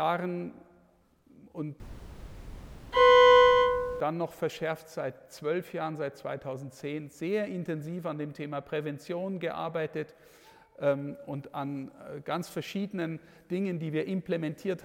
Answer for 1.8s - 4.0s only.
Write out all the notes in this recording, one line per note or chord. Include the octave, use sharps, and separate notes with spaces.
B4 C6